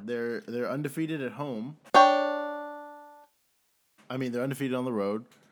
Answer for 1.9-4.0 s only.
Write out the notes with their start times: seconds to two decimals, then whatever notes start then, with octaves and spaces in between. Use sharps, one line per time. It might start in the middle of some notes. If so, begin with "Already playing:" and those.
1.94 D4 C#5 G5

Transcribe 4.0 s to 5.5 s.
I mean, they're undefeated on the road,